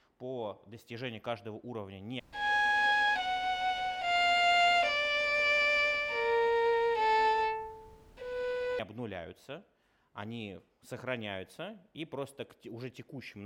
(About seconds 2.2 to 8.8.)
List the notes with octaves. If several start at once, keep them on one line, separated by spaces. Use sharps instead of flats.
G#5
F#5
F5
D5
A#4
A4
B4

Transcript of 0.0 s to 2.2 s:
по достижении каждого уровня не